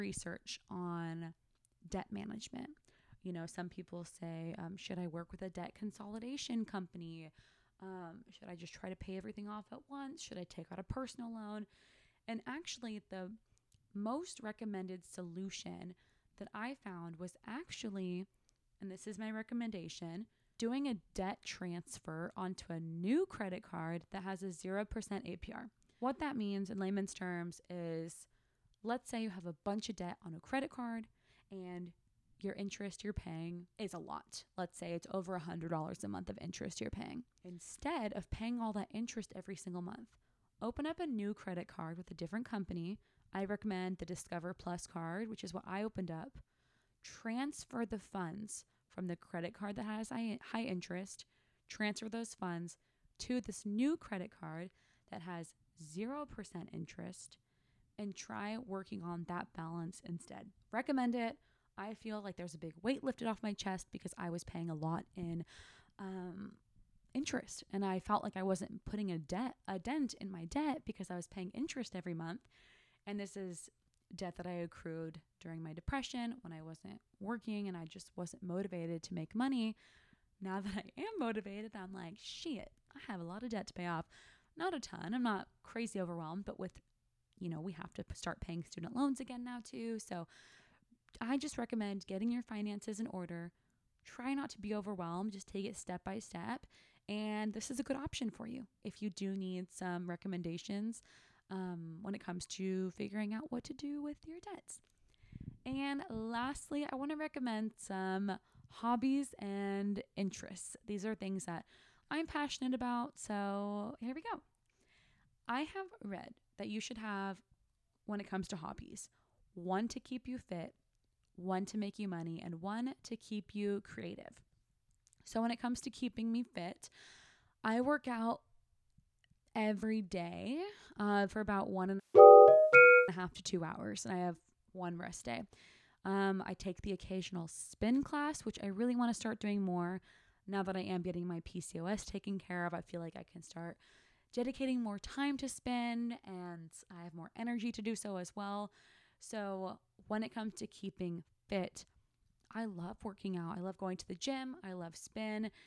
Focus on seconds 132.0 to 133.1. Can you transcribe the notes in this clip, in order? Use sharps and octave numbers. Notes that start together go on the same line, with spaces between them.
F#4 G#4 B4 D5 G5 D#6
D#5
B4 F6 C#7 D#7